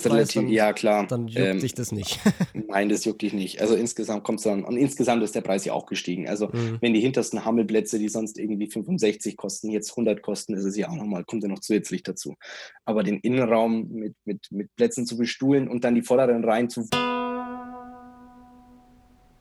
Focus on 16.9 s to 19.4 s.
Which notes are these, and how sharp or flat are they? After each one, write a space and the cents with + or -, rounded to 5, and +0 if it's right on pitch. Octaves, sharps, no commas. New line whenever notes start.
B3 +0 F5 +0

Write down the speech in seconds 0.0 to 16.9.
das relativ, dann, ja, klar. dann juckt ähm, dich das nicht. Nein, das juckt dich nicht. Also insgesamt kommt es dann, und insgesamt ist der Preis ja auch gestiegen. Also mhm. wenn die hintersten Hammelplätze, die sonst irgendwie 65 kosten, jetzt 100 kosten, ist es ja auch nochmal, kommt ja noch zusätzlich dazu. Aber den Innenraum mit, mit, mit Plätzen zu bestuhlen und dann die vorderen Reihen zu